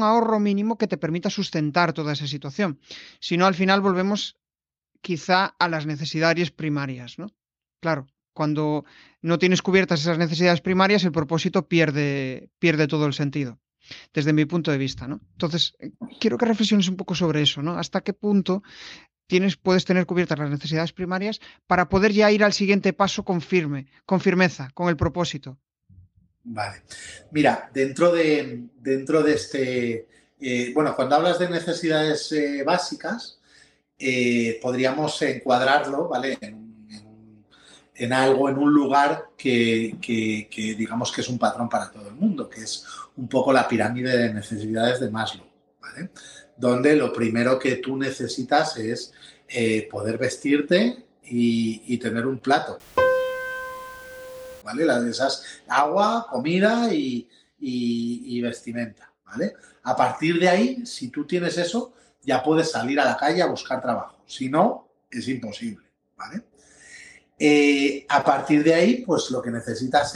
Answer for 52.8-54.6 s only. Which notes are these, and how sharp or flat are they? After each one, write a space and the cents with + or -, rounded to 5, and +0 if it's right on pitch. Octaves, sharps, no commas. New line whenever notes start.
C5 -25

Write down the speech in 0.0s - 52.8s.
ahorro mínimo que te permita sustentar toda esa situación. Si no, al final volvemos quizá a las necesidades primarias, ¿no? Claro, cuando no tienes cubiertas esas necesidades primarias, el propósito pierde, pierde todo el sentido desde mi punto de vista, ¿no? Entonces, eh, quiero que reflexiones un poco sobre eso, ¿no? ¿Hasta qué punto tienes, puedes tener cubiertas las necesidades primarias para poder ya ir al siguiente paso con firme, con firmeza, con el propósito? Vale. Mira, dentro de, dentro de este, eh, bueno, cuando hablas de necesidades eh, básicas, podríamos encuadrarlo, ¿vale? En algo, en un lugar que, que, digamos que es un patrón para todo el mundo, que es un poco la pirámide de necesidades de Maslow, ¿vale? Donde lo primero que tú necesitas es eh, poder vestirte y, tener un plato,